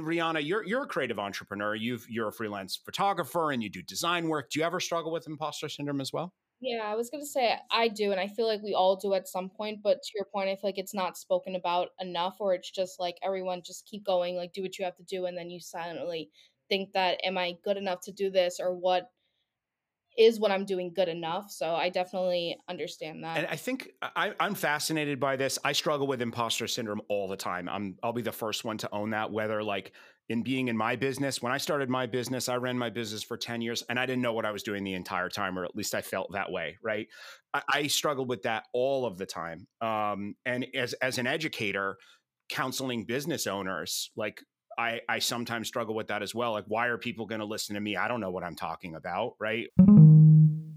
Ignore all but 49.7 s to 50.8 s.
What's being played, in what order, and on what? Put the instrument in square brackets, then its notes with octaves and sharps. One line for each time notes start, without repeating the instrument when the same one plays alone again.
[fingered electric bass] F#3
G#3
D#3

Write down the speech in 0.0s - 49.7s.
Rihanna, you're you're a creative entrepreneur. You've you're a freelance photographer and you do design work. Do you ever struggle with imposter syndrome as well? Yeah, I was gonna say I do, and I feel like we all do at some point. But to your point, I feel like it's not spoken about enough, or it's just like everyone just keep going, like do what you have to do, and then you silently think that am I good enough to do this, or what is what I'm doing good enough. So I definitely understand that. And I think I, am fascinated by this. I struggle with imposter syndrome all the time. I'm I'll be the first one to own that. Whether like in being in my business, when I started my business, I ran my business for 10 years and I didn't know what I was doing the entire time, or at least I felt that way. Right. I, I struggled with that all of the time. Um, and as as an educator, counseling business owners, like I, I sometimes struggle with that as well. Like, why are people going to listen to me? I don't know what I'm talking about, right?